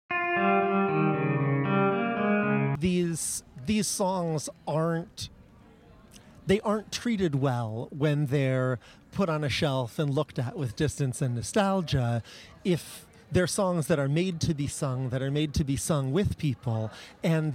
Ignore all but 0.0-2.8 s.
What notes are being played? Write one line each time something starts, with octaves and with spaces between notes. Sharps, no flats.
F4
G3
G3
D#3
C#3
C#3
G3
A#3
G#3
C#3